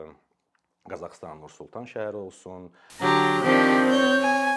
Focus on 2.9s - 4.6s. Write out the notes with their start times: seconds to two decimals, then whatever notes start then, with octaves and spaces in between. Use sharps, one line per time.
3.01 D3 F#3 G4 A#5
3.43 D#3 F3 C4 D4 G4
3.90 C#5 G6
4.22 G#5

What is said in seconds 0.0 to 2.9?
Qazaxıstanın Nur-Sultan şəhəri olsun,